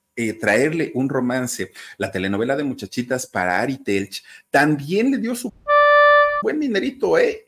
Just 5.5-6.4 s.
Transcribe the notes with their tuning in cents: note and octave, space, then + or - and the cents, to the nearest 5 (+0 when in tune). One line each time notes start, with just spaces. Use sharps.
D5 -5